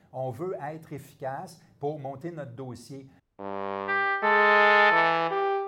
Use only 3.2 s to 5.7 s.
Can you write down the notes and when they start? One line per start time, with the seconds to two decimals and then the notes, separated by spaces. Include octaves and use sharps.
3.40 G2
3.88 G4
4.23 G#3 A4
4.92 E3
5.31 G4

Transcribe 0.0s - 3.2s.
On veut être efficace pour monter notre dossier.